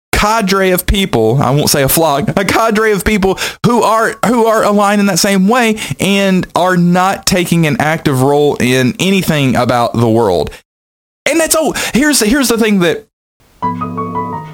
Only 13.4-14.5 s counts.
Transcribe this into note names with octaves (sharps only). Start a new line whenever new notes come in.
G#2 F3 B3 B5
D#6
C#6
B5
D#3 A#5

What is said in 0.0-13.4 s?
cadre of people i won't say a flock a cadre of people who are who are aligned in that same way and are not taking an active role in anything about the world and that's oh here's the, here's the thing that